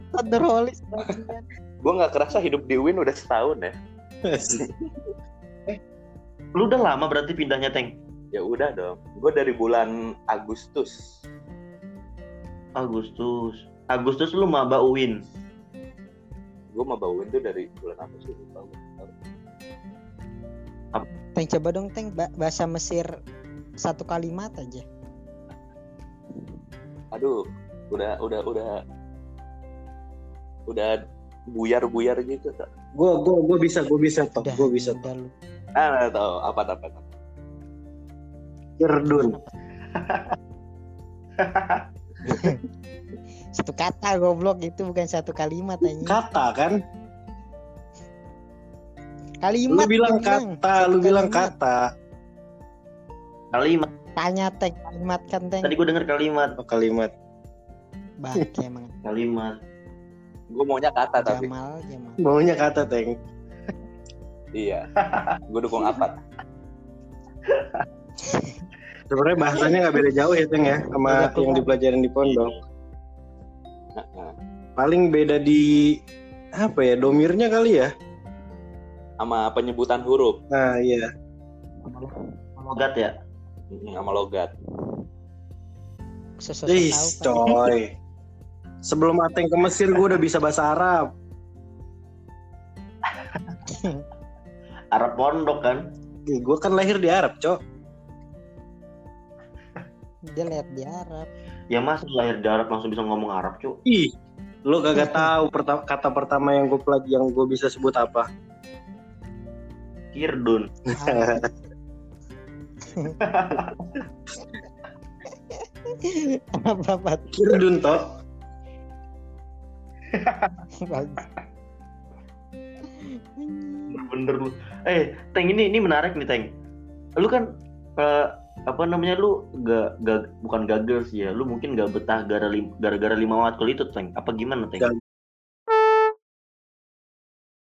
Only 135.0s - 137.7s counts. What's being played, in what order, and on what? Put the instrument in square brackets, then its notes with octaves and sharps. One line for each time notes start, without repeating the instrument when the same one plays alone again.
[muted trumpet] A4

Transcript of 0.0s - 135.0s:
Tadrolis. gue nggak kerasa hidup di Win udah setahun ya. lu udah lama berarti pindahnya, Teng? Ya udah dong. Gue dari bulan Agustus. Agustus. Agustus lu maba UIN. Gue mau bawain tuh dari bulan apa sih? Teng coba dong Teng ba- bahasa Mesir satu kalimat aja. Aduh, udah udah udah udah buyar-buyar gitu. tak? Gue gue gue bisa gue bisa toh. Gue bisa udah lu. Ah, tahu apa apa. apa. Satu kata goblok itu bukan satu kalimat anjing. Kata kan? Lu Kalimat bilang gua bilang. kata, Satu lu bilang kalimat. kata. Kalimat. Tanya Teng, kalimat kan Teng. Tadi gue denger kalimat. Oh, kalimat. Bangke emang. Kalimat. Gue maunya kata tapi. Jamal, Jamal. Maunya kata Teng. Iya. Gue dukung apa? Sebenarnya bahasanya nggak beda jauh ya Teng ya sama yang dipelajarin di pondok. Nah, Paling beda di apa ya domirnya kali ya. sama penyebutan huruf Nah iya. logat ya sama logat. Sosok Ih, tahu Pak. coy. Sebelum Ateng ke Mesir gue udah bisa bahasa Arab. Arab pondok kan Gue kan lahir di Arab, cok. Dia lihat di Arab. Ya mas lahir di Arab langsung bisa ngomong Arab cu Ih, lo kagak tahu perta- kata pertama yang gue pelaj yang gue bisa sebut apa? kirdun. Apa apa Kirdun toh. bener-bener lu eh Teng ini ini menarik nih Teng lu kan eh, apa namanya lu gak, gak bukan gagal sih ya lu mungkin gak betah gara lim- gara-gara lima matkul itu Teng apa gimana Teng Gagal.